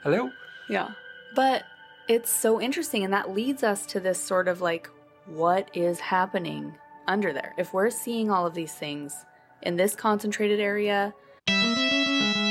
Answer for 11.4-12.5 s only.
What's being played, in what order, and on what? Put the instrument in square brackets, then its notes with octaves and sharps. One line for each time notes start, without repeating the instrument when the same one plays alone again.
[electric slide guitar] G3 [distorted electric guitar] E5
[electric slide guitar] A#3
C4
C#4
C#4
G#3
G#3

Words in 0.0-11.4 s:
Hello. Yeah. But it's so interesting, and that leads us to this sort of like, what is happening under there? If we're seeing all of these things in this concentrated area,